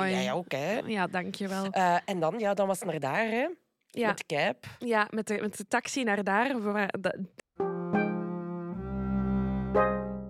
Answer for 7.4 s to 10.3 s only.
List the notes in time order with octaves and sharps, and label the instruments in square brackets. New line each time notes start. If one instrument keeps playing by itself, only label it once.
[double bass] F3 [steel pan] G4
[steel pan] G#3 G5
[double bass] C2 G3
[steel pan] G#4 C5 D#5